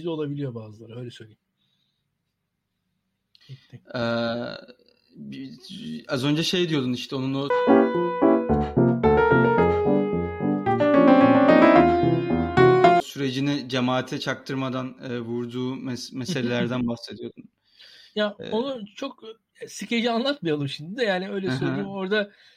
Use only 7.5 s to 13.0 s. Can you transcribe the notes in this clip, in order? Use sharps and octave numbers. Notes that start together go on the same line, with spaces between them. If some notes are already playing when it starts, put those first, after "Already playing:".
Already playing: B4
A#3 C#4 E4 G4
F3
A#3 C#4 E4 G4
D2
C3 F3 A#3
D2 A4
A#4
C3 F3 A#3 A#4
A#4
F2 G#4
D3 G3 B3 D4
F2
D3 G3 B3 D4
A#2 G4
D4
F3 A#3 C#4
C4
A#2 C#4
D4
F3 A#3 D#4
E4
E2 F4
C3 E3
E2
C3 E3 F#4
F3 F4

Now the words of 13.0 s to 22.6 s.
sürecini cemaate çaktırmadan e, vurduğu mes- meselelerden bahsediyordun. Ya ee, onu çok e, skeci anlatmayalım şimdi de yani öyle söyleyeyim. Orada